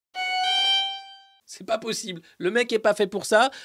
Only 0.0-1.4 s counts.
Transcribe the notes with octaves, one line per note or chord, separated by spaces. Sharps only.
F#5
G5